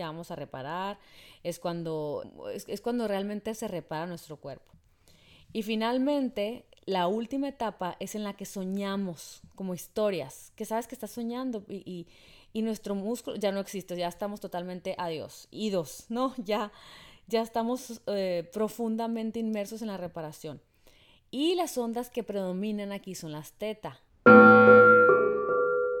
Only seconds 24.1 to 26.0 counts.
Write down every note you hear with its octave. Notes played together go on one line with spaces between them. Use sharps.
A2 B4
B4
G#4
B4